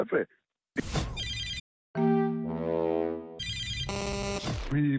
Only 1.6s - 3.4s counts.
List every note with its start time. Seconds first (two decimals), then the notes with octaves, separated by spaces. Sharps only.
1.95 E3 A#3 G4
2.45 E2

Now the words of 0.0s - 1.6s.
a fait.